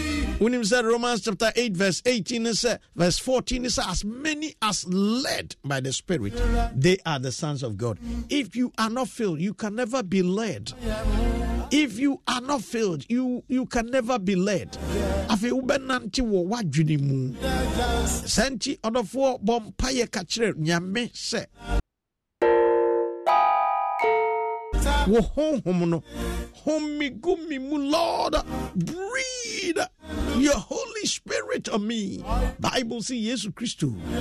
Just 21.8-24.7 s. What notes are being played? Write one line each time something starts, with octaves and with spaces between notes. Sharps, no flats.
F4 A#4 C5 D5 A5
E5 F5 G5 G#5 B5 D#6
A4 F5 A#5 C#7